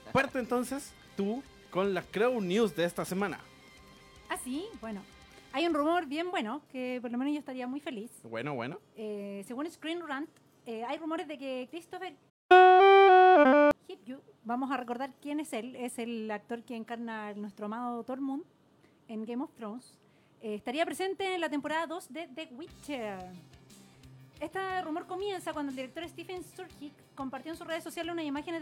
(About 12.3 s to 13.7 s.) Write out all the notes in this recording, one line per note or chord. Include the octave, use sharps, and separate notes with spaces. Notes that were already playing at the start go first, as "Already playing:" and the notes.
F#4
G4
F#4
D4
C4
D4